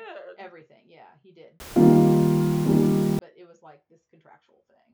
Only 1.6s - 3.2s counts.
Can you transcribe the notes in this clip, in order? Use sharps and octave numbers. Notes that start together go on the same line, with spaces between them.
D#3 G3 A#3 F4
D#3 G3 A#3 F4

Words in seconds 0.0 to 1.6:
did. Everything, yeah, he did.